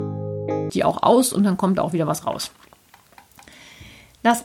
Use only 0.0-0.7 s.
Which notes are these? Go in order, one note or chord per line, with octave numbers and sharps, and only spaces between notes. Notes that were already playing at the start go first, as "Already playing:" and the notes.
Already playing: G#2 D#3 C4 G#4
D#3 C4 G#4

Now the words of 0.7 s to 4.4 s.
die auch aus und dann kommt auch wieder was raus. Das